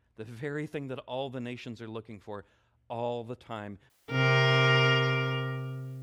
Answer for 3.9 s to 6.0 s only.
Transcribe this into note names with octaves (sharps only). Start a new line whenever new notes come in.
C3 A#4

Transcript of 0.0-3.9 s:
The very thing that all the nations are looking for all the time.